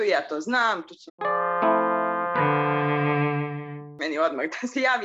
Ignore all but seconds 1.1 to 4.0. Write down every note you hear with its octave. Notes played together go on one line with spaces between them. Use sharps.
F3 G#4 D5
A3 C4 E4
D3 B4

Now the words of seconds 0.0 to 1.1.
ja to znam, tu će